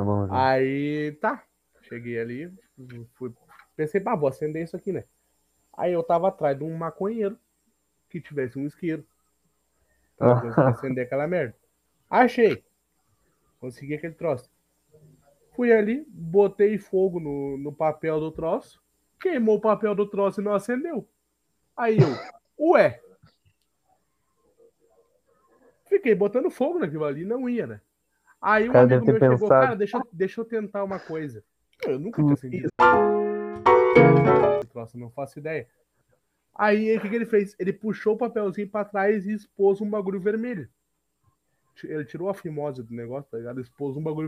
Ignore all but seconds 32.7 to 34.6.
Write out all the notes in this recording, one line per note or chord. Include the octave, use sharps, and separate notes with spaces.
B4 A5 C6 D6 F6 A6
G#3 F4 G#4
F#4 G4 A4 B4 A#5 C#6
C#3 E3 A#3 A#4 C#7
A3 C#4 F#4 A4 B4
G#4 D5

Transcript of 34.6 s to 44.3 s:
o troço, não faço ideia. Aí o que, que ele fez? Ele puxou o papelzinho pra trás e expôs um bagulho vermelho. Ele tirou a fimose do negócio, tá ligado? Expôs um bagulho